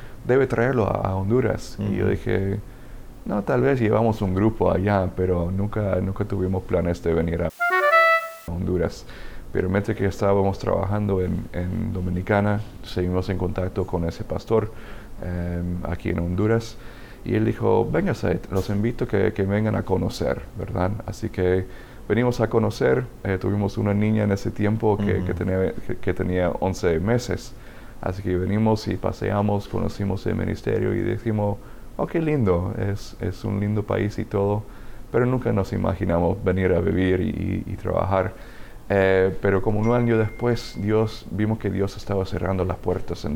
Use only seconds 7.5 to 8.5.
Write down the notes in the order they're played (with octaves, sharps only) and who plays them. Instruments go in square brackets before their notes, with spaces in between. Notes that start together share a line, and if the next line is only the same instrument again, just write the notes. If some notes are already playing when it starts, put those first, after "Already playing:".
[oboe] F5
F#4
D5
E5